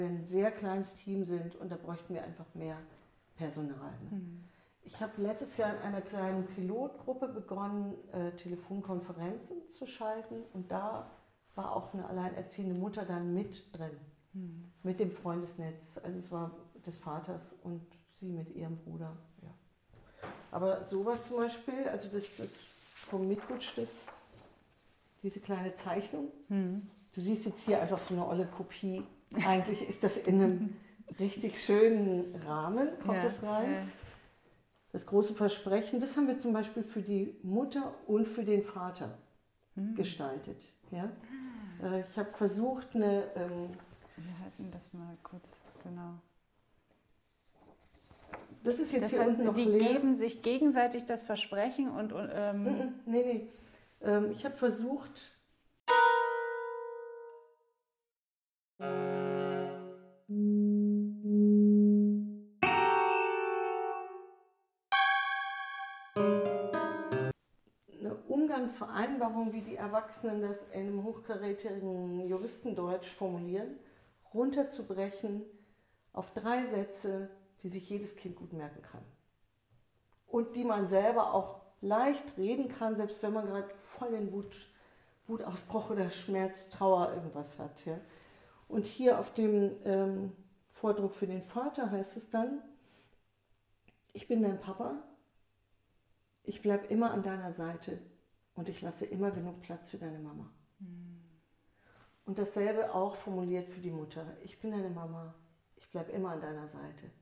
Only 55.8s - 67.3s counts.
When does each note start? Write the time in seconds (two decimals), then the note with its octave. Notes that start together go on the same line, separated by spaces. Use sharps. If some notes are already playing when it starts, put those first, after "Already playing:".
55.88 A#4 B4 D#5 A#5
58.82 C#3 F#3
60.29 G#3
61.25 G#3
62.63 F#4 G4 A4 A#5
64.92 G5 C#6 G6 G#6
66.16 G3 G#3
66.45 F5
66.73 D#4 E4
67.12 C3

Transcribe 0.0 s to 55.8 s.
wir ein sehr kleines Team sind und da bräuchten wir einfach mehr Personal. Mhm. Ich habe letztes Jahr in einer kleinen Pilotgruppe begonnen, äh, Telefonkonferenzen zu schalten und da war auch eine alleinerziehende Mutter dann mit drin, mhm. mit dem Freundesnetz. Also es war des Vaters und sie mit ihrem Bruder. Ja. Aber sowas zum Beispiel, also das, das vom Mitgutsch, das, diese kleine Zeichnung. Mhm. Du siehst jetzt hier einfach so eine olle Kopie. Eigentlich ist das in einem richtig schönen Rahmen, kommt ja, das rein. Ja das große Versprechen, das haben wir zum Beispiel für die Mutter und für den Vater mhm. gestaltet. Ja? Ah. Ich habe versucht, eine. Ähm, wir halten das mal kurz, genau. Das ist jetzt das hier heißt, noch die leer. geben sich gegenseitig das Versprechen und. Ähm nee, nee. Ähm, ich habe versucht,